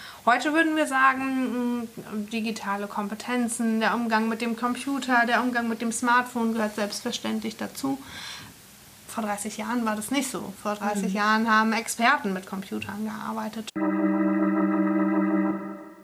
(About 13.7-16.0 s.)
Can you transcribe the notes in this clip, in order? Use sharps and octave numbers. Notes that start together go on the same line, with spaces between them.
G3 D#4 E4